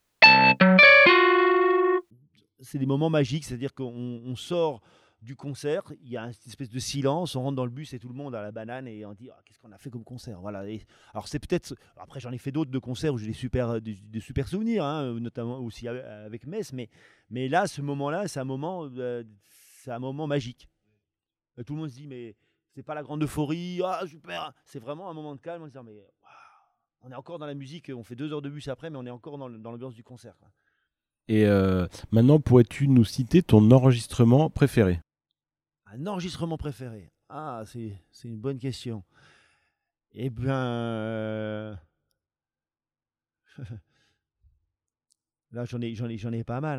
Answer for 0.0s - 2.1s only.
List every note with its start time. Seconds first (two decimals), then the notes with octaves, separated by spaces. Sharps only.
0.24 C2 A5
0.61 F#3
0.79 C#5 D5
1.06 F4 F#4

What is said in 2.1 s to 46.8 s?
c'est des moments magiques, c'est-à-dire qu'on on sort du concert, il y a une espèce de silence, on rentre dans le bus et tout le monde à la banane et on dit Ah, qu'est-ce qu'on a fait comme concert, voilà. Alors c'est peut-être, après j'en ai fait d'autres de concerts où j'ai des super, des, super souvenirs, hein, notamment aussi avec- Metz, mais mais là, ce moment-là, c'est un moment, euh, c'est un moment magique. Tout le monde se dit, mais c'est pas la grande euphorie, ah super, c'est vraiment un moment de calme en disant, mais on est encore dans la musique, on fait deux heures de bus après, mais on est encore dans, l'ambiance du concert. Et euh, maintenant, pourrais-tu nous citer ton enregistrement préféré? Un enregistrement préféré Ah, c'est, une bonne question. Eh bien. euh, Là, j'en ai, j'en ai, j'en ai pas mal.